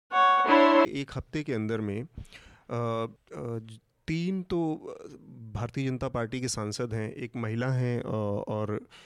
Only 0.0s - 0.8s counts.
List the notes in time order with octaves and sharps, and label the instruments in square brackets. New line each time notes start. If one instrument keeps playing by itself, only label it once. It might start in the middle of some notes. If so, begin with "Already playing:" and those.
[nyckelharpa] C#5 F#5
[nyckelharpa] D4 [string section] E4 C#5 C6